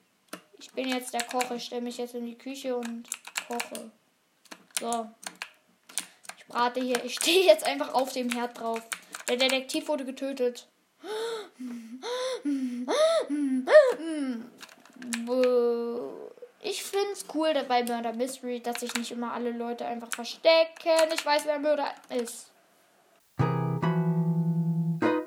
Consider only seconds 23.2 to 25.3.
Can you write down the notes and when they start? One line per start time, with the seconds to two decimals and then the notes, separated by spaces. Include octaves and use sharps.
23.39 C3 E3 G#4 A#4
23.82 E3 F3 F#4 B5
25.02 D#4 F4 B4 D5 D#5 B5